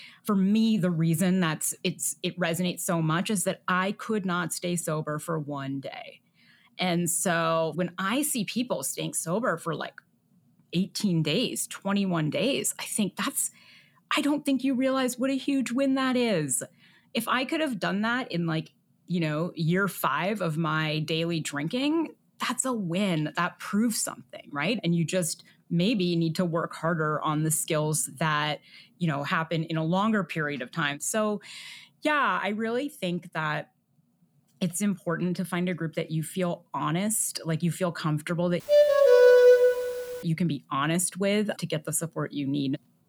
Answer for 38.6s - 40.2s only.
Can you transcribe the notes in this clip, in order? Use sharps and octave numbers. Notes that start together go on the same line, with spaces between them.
D5
C#5
B4